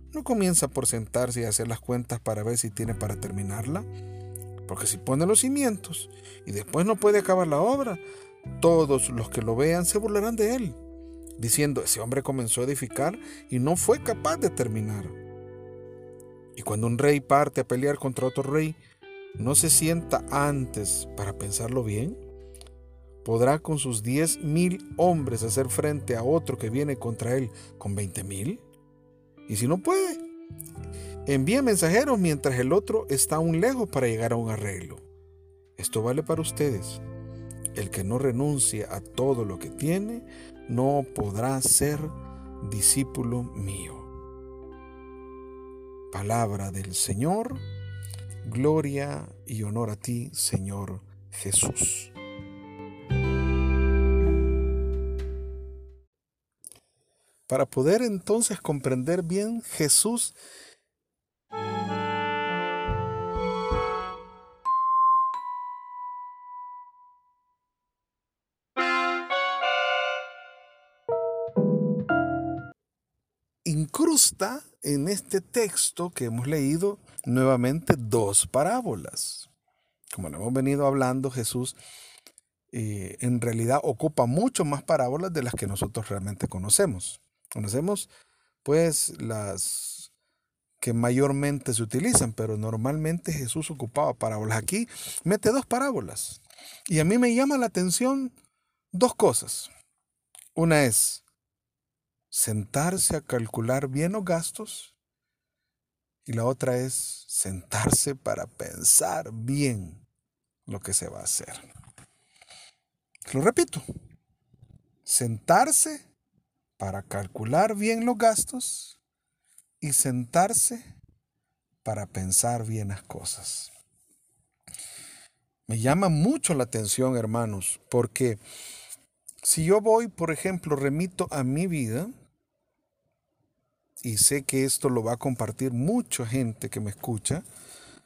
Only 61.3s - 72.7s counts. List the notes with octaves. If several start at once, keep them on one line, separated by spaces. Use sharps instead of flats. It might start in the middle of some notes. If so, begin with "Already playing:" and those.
G#2 F#3 A4 G#5
D4 A4
F3
G2 B2 F3
F#3 B4 C#6
F#3 D#4 F4
C6
B5
C4 F4
C#5 F#5
C5 D5 F5 F#5
A#4 E5
D#3 F3 G3 G#3 A#3 B4
F2 C3 D4 E4 F5 F6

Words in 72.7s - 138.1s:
incrusta en este texto que hemos leído nuevamente dos parábolas. Como lo hemos venido hablando, Jesús eh, en realidad ocupa mucho más parábolas de las que nosotros realmente conocemos. Conocemos pues las que mayormente se utilizan, pero normalmente Jesús ocupaba parábolas. Aquí mete dos parábolas. Y a mí me llama la atención dos cosas. Una es sentarse a calcular bien los gastos y la otra es sentarse para pensar bien lo que se va a hacer. Lo repito, sentarse para calcular bien los gastos y sentarse para pensar bien las cosas. Me llama mucho la atención, hermanos, porque si yo voy, por ejemplo, remito a mi vida, y sé que esto lo va a compartir mucha gente que me escucha,